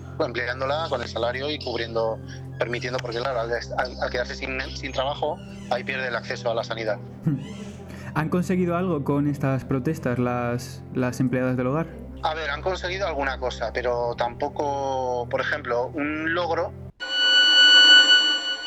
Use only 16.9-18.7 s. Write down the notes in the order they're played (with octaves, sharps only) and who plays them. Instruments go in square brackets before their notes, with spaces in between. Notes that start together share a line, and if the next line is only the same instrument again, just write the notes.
[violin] F#6